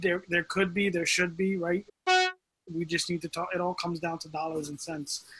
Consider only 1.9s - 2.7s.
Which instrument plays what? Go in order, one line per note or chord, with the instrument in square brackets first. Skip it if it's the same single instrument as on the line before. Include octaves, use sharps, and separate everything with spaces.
[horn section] F#4